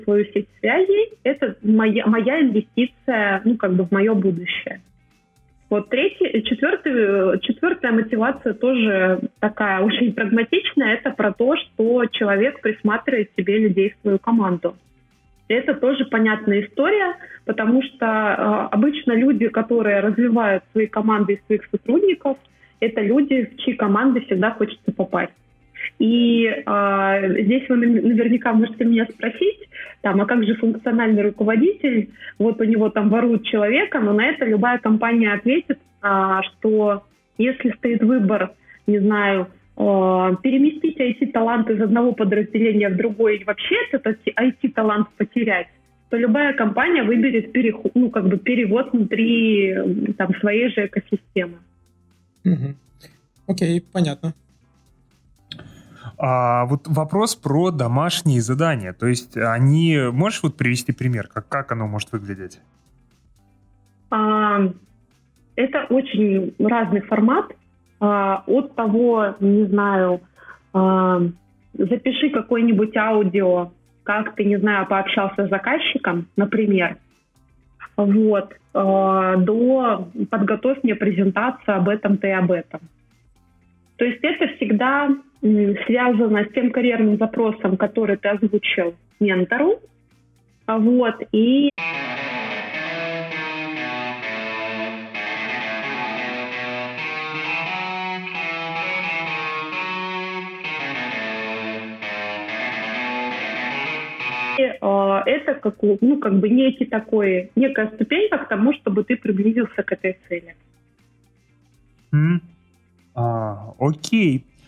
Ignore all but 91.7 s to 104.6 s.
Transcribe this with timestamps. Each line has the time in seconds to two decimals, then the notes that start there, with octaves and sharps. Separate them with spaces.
91.78 E3
91.94 C#3
92.04 B2
92.17 C#3
92.28 B2
92.39 A2
92.50 G#2
92.74 D#3
92.85 E3
93.31 D#3
93.77 B2
94.23 A2
95.15 G#2
95.26 A2
95.37 A2
95.49 B2
95.61 A2
95.83 C#3
95.94 B2
96.05 A2
96.17 B2
96.52 B2
96.98 D#3
97.35 D#3
97.44 E3
97.66 F#3
98.35 E3
98.76 E3
98.82 F#3
99.04 E3
99.27 D#3
99.73 F#3
100.65 D#3
100.80 C#3
100.95 B2
101.11 A2
102.02 G#2
102.49 A2
102.60 B2
102.72 A2
102.82 A2
102.94 B2
103.31 G#2
103.40 A2
103.56 B2
103.71 C#3
103.86 D#3
104.20 B2
104.32 B2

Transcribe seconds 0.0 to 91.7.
свою сеть связей, это моя, моя инвестиция, ну, как бы в мое будущее. Вот третий, четвертый, четвертая мотивация тоже такая очень прагматичная, это про то, что человек присматривает себе людей в свою команду. Это тоже понятная история, потому что э, обычно люди, которые развивают свои команды и своих сотрудников, это люди, в чьи команды всегда хочется попасть. И э, здесь вы наверняка можете меня спросить, там, а как же функциональный руководитель, вот у него там воруют человека, но на это любая компания ответит, э, что если стоит выбор, не знаю, переместить IT-талант из одного подразделения в другое и вообще этот IT-талант потерять, то любая компания выберет переход, ну, как бы перевод внутри там, своей же экосистемы. Угу. Окей, понятно. А вот вопрос про домашние задания. То есть они... Можешь вот привести пример, как, как оно может выглядеть? А, это очень разный формат. А, от того, не знаю, а, запиши какое-нибудь аудио, как ты, не знаю, пообщался с заказчиком, например, вот, а, до подготовь мне презентацию об этом-то и об этом. То есть это всегда связано с тем карьерным запросом, который ты озвучил ментору, Вот, и